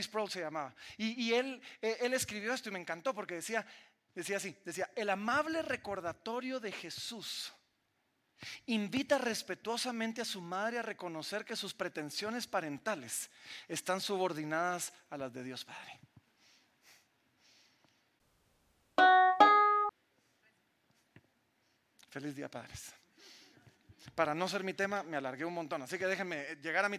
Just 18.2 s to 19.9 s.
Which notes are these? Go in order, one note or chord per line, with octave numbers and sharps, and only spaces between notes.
F#4
G#4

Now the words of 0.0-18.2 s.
Sproul se llamaba. Y, él, eh, él escribió esto y me encantó porque decía, decía así, decía, el amable recordatorio de Jesús Invita respetuosamente a su madre a reconocer que sus pretensiones parentales están subordinadas a las de Dios Padre.